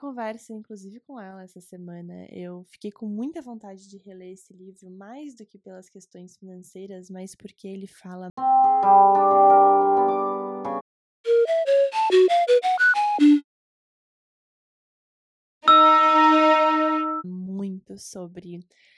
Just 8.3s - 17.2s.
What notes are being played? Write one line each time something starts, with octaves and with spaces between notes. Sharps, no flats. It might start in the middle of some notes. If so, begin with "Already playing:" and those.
C4
G#4
G3
D4
C3
A#4
G5
B3
D6
C#3
A#4
E5
C#5
A5
F#4
F5
B4
F#5
F#6
G#5
D4
D#4 E6